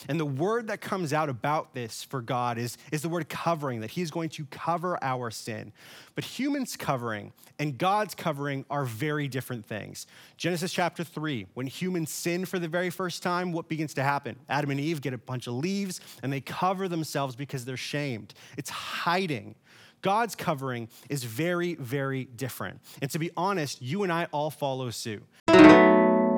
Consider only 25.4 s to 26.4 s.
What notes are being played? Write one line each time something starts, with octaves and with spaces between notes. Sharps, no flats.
E4
F#3
D#3
A3
B3